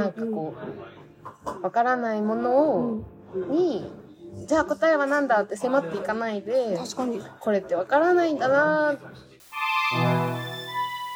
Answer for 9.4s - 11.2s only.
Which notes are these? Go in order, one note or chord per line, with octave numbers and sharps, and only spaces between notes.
A5 C6 D6 D#6
B2 E3
A6
B5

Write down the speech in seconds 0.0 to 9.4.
なんかこう、分からないものを、に、じゃあ答えは何だって迫っていかないで、確かに。これってわからないんだな